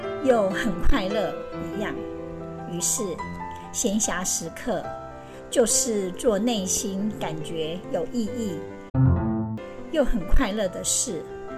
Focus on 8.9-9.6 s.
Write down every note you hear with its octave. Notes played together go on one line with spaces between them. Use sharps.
C3
F2
A2